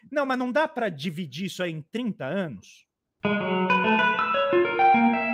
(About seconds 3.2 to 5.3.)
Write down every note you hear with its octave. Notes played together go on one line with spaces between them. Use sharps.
G#3
F#3
B4
A3
B4
E6
C#5
F4
A#4
G5
A#3
E5